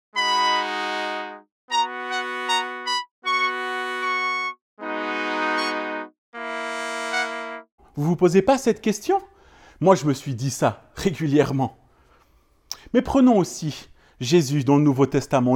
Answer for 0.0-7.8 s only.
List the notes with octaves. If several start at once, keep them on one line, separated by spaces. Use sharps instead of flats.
G#3 D#4 F#4 B5
B3 F#4 A#5
F#5
A#5
B5
B3 F#4 C#6
C#6
G#3 B3 D#4 F#4
C#6
A#3 E4
F#5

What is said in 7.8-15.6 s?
Vous ne vous posez pas cette question? Moi, je me suis dit ça régulièrement. Mais prenons aussi Jésus dans le Nouveau Testament.